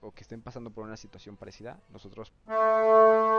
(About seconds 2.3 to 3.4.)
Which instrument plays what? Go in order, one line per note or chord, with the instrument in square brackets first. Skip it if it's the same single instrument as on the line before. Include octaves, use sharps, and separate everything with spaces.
[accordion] A3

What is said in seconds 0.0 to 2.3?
o, que estén pasando por una situación parecida, nosotros